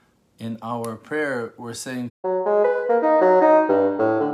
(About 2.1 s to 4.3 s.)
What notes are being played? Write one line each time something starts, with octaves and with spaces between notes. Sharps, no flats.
F#3
G#3
B4
A#3
D#4
F#3
D#4
G2
A2
D3